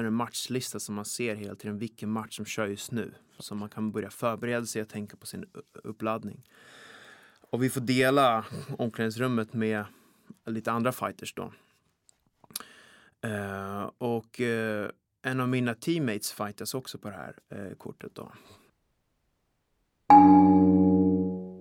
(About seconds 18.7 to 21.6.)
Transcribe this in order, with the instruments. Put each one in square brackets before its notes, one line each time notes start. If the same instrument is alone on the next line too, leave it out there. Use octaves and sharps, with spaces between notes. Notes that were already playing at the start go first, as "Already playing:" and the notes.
[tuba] F#2 [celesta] D4 [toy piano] G#5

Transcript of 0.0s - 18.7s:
det en matchlista som man ser hela tiden vilken match som kör just nu. Så man kan börja förbereda sig och tänka på sin uppladdning. Och vi får dela omklädningsrummet med lite andra fighters då. Eh, och eh, en av mina teammates fightas också på det här eh, kortet då.